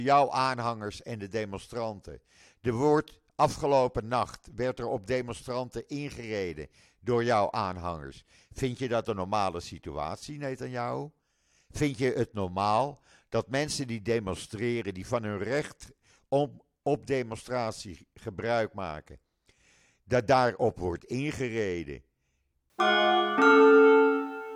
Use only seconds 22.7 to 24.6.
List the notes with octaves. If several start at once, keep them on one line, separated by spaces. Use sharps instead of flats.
G#3 F4 F#5 D6
C#4 A4 F6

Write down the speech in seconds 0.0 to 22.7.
jouw aanhangers en de demonstranten. Er wordt Afgelopen nacht werd er op demonstranten ingereden door jouw aanhangers. Vind je dat een normale situatie, Netanyahu? Vind je het normaal dat mensen die demonstreren, die van hun recht om op demonstratie gebruik maken, dat daarop wordt ingereden